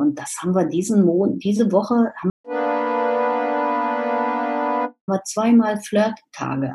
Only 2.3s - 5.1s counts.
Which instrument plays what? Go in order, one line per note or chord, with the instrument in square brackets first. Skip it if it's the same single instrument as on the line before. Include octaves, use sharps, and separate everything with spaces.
[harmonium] A#3 B3 D4 B4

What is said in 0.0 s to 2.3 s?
Und das haben wir diesen Mon diese Woche haben